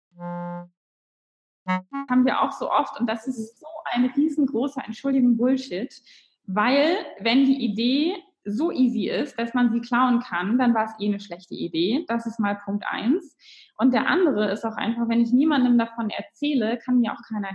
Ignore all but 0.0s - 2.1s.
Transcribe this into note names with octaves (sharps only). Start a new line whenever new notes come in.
F3
F#3
C#4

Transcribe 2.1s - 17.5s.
haben wir auch so oft und das ist so ein riesengroßer, Entschuldigung, Bullshit, weil wenn die Idee so easy ist, dass man sie klauen kann, dann war es eh eine schlechte Idee. Das ist mal Punkt eins. Und der andere ist auch einfach, wenn ich niemandem davon erzähle, kann mir auch keiner